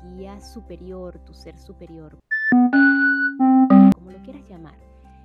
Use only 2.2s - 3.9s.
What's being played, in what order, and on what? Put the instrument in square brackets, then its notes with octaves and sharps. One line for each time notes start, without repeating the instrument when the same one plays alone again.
[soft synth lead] A6
B3
[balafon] C#4 [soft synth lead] F#6
[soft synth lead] C4
[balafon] G3 [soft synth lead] C4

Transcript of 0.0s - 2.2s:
guía superior, tu ser superior,